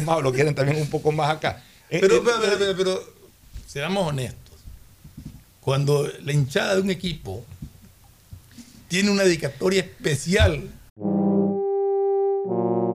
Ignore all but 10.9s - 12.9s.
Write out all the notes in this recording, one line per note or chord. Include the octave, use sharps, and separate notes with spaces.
G#2 E3 G3
G4
A#2 F#3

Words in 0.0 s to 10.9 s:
más o lo quieren también un poco más acá. Eh, Pero, eh, pero, pero, pero, pero, seamos honestos. Cuando la hinchada de un equipo tiene una dedicatoria especial